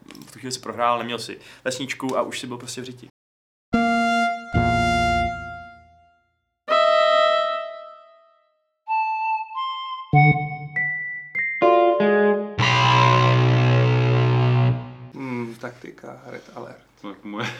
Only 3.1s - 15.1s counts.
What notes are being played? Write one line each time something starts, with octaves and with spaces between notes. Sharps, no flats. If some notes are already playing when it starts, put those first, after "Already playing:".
A#3 F5
A#1 E2 A#2 F5
D#5 E5
A5
C6
D3 F#5
B6
A#6 C7
F4 F#4 A4 D5
G#3
B1 B5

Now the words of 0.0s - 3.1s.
v tu chvíli si prohrál, neměl si vesničku a už si byl prostě v řiti.